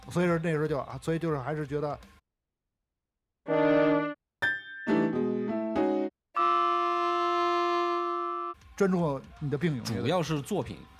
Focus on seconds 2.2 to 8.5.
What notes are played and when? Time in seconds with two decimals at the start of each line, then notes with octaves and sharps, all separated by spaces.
3.49 D#3 D4
4.42 G6 A6
4.87 E3 G3 A3 D4 D#4
5.13 B2 G#3
5.48 A3 E4
5.76 G#3 C#4 D#4 F#4 G#4
6.37 F4 D6 E6